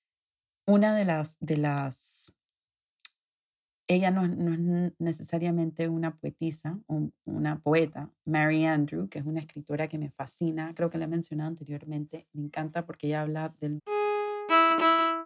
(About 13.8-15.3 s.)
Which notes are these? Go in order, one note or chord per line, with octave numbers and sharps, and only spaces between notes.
G#4
E4
E4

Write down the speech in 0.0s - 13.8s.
una de las, de las ella no, es necesariamente una poetisa o una poeta, Mary Andrew, que es una escritora que me fascina, creo que la he mencionado anteriormente, me encanta porque ella habla del